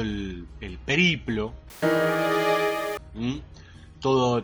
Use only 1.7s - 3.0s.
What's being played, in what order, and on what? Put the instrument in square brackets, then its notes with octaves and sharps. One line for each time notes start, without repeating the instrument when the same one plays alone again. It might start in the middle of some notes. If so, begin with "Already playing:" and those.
[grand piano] D#3 E3 D#4 [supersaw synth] G#4 D5 D#5